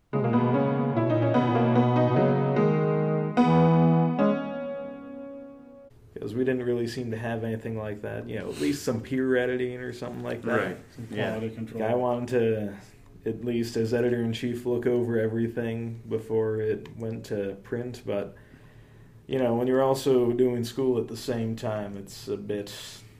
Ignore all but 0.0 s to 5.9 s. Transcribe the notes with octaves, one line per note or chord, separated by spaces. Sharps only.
C#3 G#3
B2 A#3
A#2 B3
B2
C#3 C#4
A#2 E4
B2
A#2 D#4
C#4
C#3 B3
B2
A#2
B2 A#3
B3
D#4
B2
C#3 F#3
D#3 G#3
E3 B3
G#3 C#4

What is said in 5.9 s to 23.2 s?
Because we didn't really seem to have anything like that. You know, at least some peer editing or something like that. Right. Some Yeah. control. I wanted to, at least as editor in chief, look over everything before it went to print. But you know, when you're also doing school at the same time, it's a bit